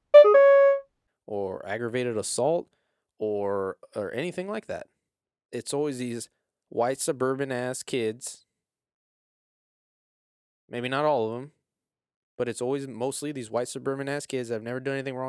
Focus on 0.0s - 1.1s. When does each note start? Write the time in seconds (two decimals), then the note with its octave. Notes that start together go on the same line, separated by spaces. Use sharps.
0.14 D5
0.24 G#4
0.34 C#5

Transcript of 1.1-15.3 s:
or aggravated assault or or anything like that. It's always these white suburban ass kids. Maybe not all of them, but it's always mostly these white suburban ass kids that have never done anything wrong